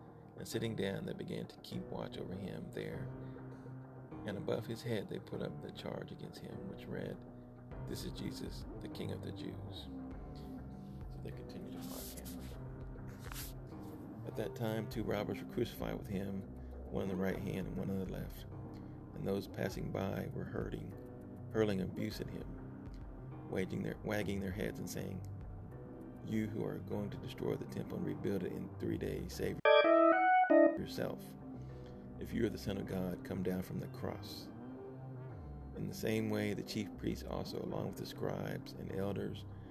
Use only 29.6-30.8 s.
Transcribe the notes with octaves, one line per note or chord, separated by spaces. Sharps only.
A4 D5 D#5 D6 G6 G#6
E4 D#5 E5
F#5
D4 E4 D#5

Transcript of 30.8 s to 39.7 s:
yourself. If you are the Son of God, come down from the cross. In the same way, the chief priests also, along with the scribes and elders,